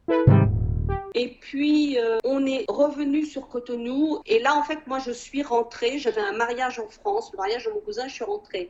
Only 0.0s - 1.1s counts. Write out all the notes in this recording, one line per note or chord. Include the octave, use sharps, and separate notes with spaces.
E4 A4 B4
G#2 C3 D#3 G3
D#1
G4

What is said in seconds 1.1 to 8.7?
Et puis, on est revenu sur Cotonou. Et là, en fait, moi, je suis rentrée. J'avais un mariage en France, le mariage de mon cousin, je suis rentrée.